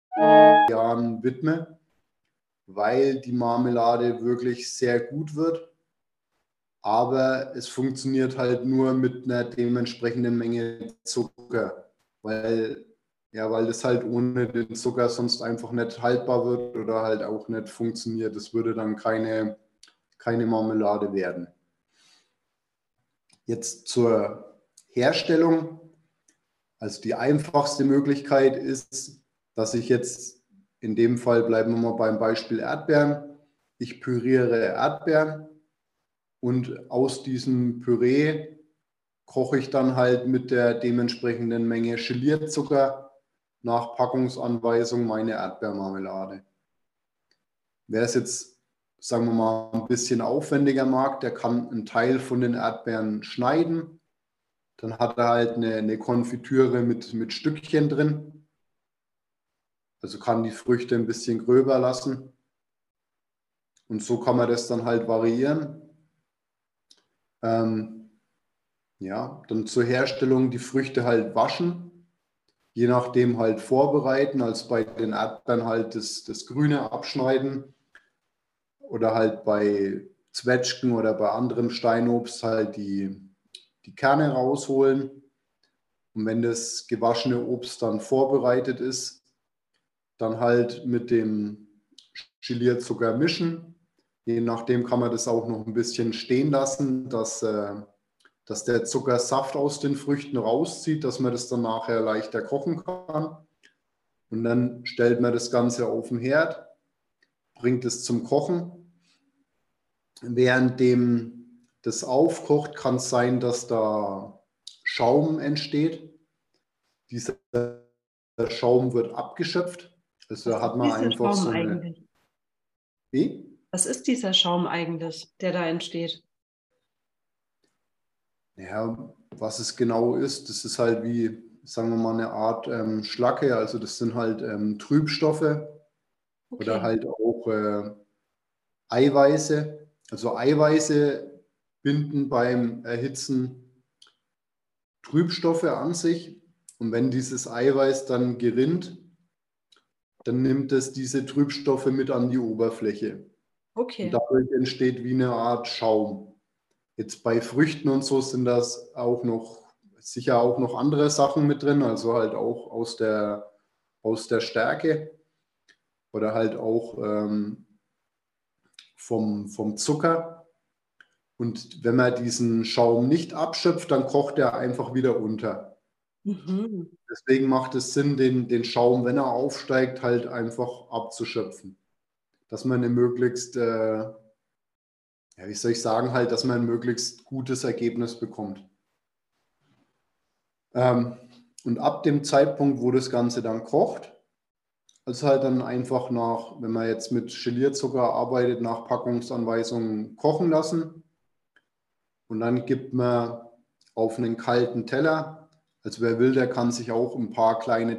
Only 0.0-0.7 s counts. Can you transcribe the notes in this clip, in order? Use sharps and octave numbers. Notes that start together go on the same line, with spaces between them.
F#5
D#3 A3 D#4 G#5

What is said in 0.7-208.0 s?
Jahren widme, weil die Marmelade wirklich sehr gut wird. Aber es funktioniert halt nur mit einer dementsprechenden Menge Zucker weil, ja, weil das halt ohne den Zucker sonst einfach nicht haltbar wird oder halt auch nicht funktioniert. Das würde dann keine, keine Marmelade werden. Jetzt zur Herstellung. Also die einfachste Möglichkeit ist, dass ich jetzt in dem Fall bleiben wir mal beim Beispiel Erdbeeren. Ich püriere Erdbeeren und aus diesem Püree koche ich dann halt mit der dementsprechenden Menge Gelierzucker nach Packungsanweisung meine Erdbeermarmelade. Wer es jetzt, sagen wir mal, ein bisschen aufwendiger mag, der kann einen Teil von den Erdbeeren schneiden. Dann hat er halt eine, eine Konfitüre mit, mit Stückchen drin. Also kann die Früchte ein bisschen gröber lassen. Und so kann man das dann halt variieren. Ähm, ja, dann zur Herstellung die Früchte halt waschen, je nachdem halt vorbereiten, als bei den Erdbeeren halt das, das Grüne abschneiden oder halt bei Zwetschgen oder bei anderem Steinobst halt die, die Kerne rausholen. Und wenn das gewaschene Obst dann vorbereitet ist, dann halt mit dem Gelierzucker mischen. Je nachdem kann man das auch noch ein bisschen stehen lassen, dass äh, dass der Zucker Saft aus den Früchten rauszieht, dass man das dann nachher leichter kochen kann. Und dann stellt man das Ganze auf den Herd, bringt es zum Kochen. Währenddem das aufkocht, kann es sein, dass da Schaum entsteht. Dieser Schaum wird abgeschöpft. Also da hat man einfach Schaum so eine. Eigentlich? Wie? Was ist dieser Schaum eigentlich, der da entsteht? Ja, was es genau ist, das ist halt wie, sagen wir mal, eine Art ähm, Schlacke. Also das sind halt ähm, Trübstoffe okay. oder halt auch äh, Eiweiße. Also Eiweiße binden beim Erhitzen Trübstoffe an sich. Und wenn dieses Eiweiß dann gerinnt, dann nimmt es diese Trübstoffe mit an die Oberfläche. Okay. Und dadurch entsteht wie eine Art Schaum. Jetzt bei Früchten und so sind das auch noch sicher auch noch andere Sachen mit drin, also halt auch aus der, aus der Stärke oder halt auch ähm, vom, vom Zucker. Und wenn man diesen Schaum nicht abschöpft, dann kocht er einfach wieder unter. Mhm. Deswegen macht es Sinn, den, den Schaum, wenn er aufsteigt, halt einfach abzuschöpfen. Dass man eine möglichst, äh, ja, wie soll ich sagen, halt, dass man ein möglichst gutes Ergebnis bekommt. Ähm, und ab dem Zeitpunkt, wo das Ganze dann kocht, also halt dann einfach nach, wenn man jetzt mit Gelierzucker arbeitet, nach Packungsanweisungen kochen lassen. Und dann gibt man auf einen kalten Teller, also wer will, der kann sich auch ein paar kleine